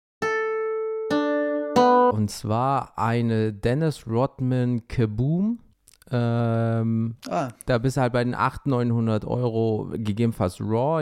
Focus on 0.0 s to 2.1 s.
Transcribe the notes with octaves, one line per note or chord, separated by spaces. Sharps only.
A4
D4
B3